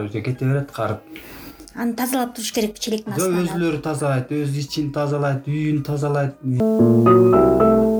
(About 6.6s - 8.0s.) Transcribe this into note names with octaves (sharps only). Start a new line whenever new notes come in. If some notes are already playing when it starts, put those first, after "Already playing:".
Already playing: A3
A#2
F#3 D#6
C2 E6
A3 E6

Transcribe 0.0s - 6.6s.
уже кете берет карып. Аны тазалап туруш керекпи челектин жок астын өзүлөрү тазалайт өз ичин тазалайт үйүн тазалайт.